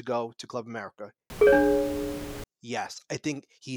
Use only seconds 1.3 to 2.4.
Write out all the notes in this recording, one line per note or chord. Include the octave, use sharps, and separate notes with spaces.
G#4
C#5
D4